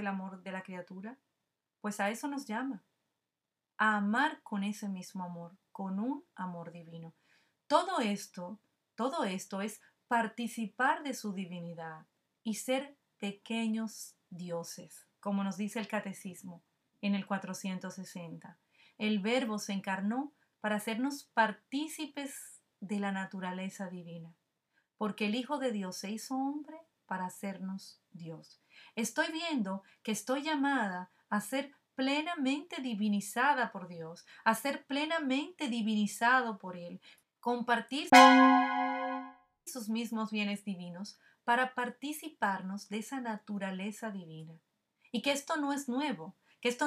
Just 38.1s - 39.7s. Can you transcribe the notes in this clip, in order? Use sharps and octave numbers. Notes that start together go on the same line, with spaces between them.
C4 F#5 G#5 B5 C6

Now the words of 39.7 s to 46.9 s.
sus mismos bienes divinos para participarnos de esa naturaleza divina. Y que esto no es nuevo, que esto